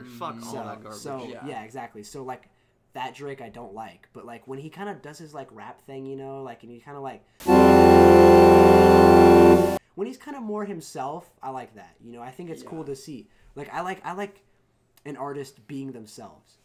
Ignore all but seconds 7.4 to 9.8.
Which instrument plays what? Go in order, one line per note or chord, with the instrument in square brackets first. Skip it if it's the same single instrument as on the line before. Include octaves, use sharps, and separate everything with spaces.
[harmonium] F2 G3 C4 F4 F#4 A5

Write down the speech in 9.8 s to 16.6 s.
when he's kind of more himself, I like that. You know, I think it's cool to see. Like I like I like an artist being themselves.